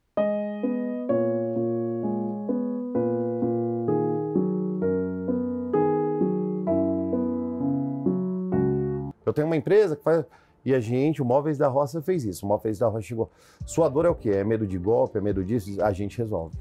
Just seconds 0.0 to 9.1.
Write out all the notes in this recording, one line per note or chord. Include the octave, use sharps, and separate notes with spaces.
G#3 D#5
B3
A#2 C#5
A#2
G#3
B3
A#2 B4
A#2
D#3 G#4
F#3
F#2 A#4
B3
D#3 G#4
F#3
F#2 E4
B3
C#3
F#3
C#2 F#4